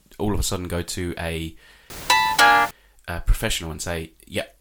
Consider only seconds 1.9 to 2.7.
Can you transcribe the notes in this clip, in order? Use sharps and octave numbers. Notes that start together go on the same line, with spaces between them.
A5 B5
A#3 D4 G#5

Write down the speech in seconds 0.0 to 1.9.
all of a sudden go to a,